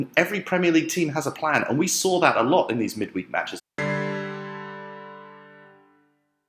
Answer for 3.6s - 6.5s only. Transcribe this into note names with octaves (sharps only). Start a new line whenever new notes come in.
D3 G3 A4 G#6 B6 C7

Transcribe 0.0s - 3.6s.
And every Premier League team has a plan. And we saw that a lot in these midweek matches.